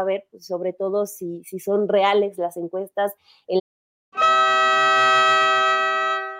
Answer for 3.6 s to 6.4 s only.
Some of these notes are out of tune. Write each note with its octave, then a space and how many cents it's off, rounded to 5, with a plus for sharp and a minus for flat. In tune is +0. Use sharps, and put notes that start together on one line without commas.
G4 -25 E5 -45